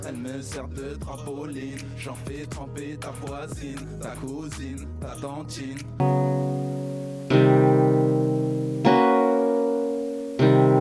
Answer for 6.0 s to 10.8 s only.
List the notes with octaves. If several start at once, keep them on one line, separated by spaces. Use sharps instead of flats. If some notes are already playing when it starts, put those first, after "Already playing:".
Already playing: C#3 F#3 B3
C3 D#3 G3
A#3 C#4 F#4 B4
C3 D#3 G3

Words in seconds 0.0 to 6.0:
Elle me sert de trampoline. J'en fais tremper ta voisine, ta cousine, ta tantine.